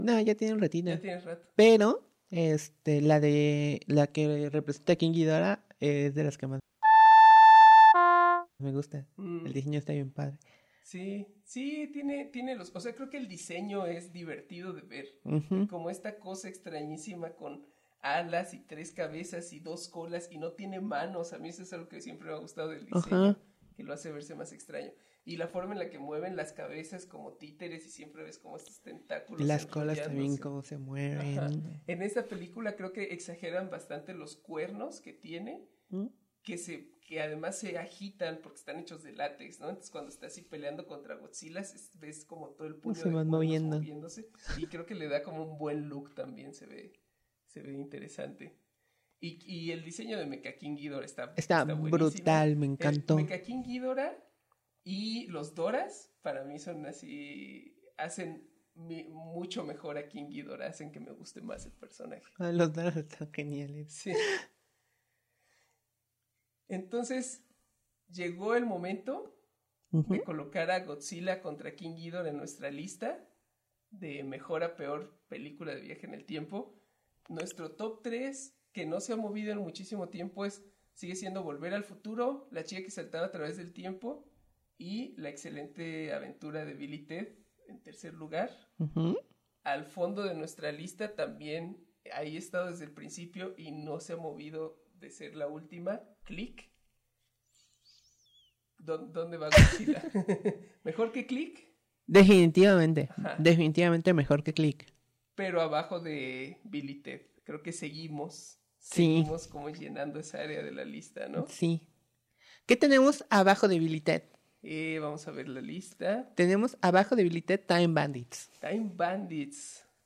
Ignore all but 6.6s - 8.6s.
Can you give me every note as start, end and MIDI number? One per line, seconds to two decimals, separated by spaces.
6.84 7.91 81
7.94 8.39 65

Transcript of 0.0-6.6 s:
No, ya tiene un ratito. Ya tienes rato. Pero, este, la de la que representa a King Ghidorah es de las que más